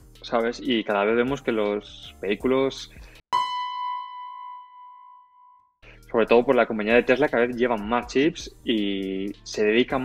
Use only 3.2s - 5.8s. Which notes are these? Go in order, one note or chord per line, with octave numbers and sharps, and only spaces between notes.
B5 C6